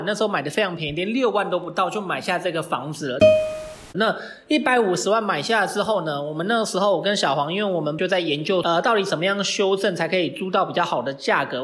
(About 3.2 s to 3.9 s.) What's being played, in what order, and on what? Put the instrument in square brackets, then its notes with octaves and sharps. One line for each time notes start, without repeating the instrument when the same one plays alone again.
[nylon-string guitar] D#5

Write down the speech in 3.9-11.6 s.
那一百五十万买下之后呢，我们那时候跟小黄。因为我们就在研究，呃，到底怎么样修正才可以租到比较好的价格。